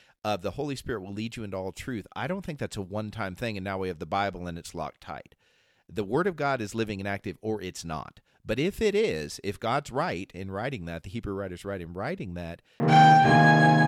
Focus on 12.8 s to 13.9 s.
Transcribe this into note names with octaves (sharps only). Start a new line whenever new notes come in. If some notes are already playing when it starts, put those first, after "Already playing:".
Already playing: C3 D#3 A#3
G5
C3 D#3 A#3 G#5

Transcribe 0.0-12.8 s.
of the holy spirit will lead you into all truth i don't think that's a one-time thing and now we have the bible and it's locked tight the word of god is living and active or it's not but if it is if god's right in writing that the hebrew writer's right in writing that